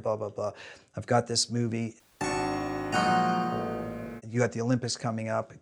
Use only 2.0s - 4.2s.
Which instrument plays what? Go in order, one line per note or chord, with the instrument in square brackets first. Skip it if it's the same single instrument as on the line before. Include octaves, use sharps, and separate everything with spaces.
[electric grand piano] G#1 D4 F#4 [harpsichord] A5 C#6
[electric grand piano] A#2 G#3 [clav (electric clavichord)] F3 F#3 D#5 [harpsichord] D#4 F#5 A#5
[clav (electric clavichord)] A1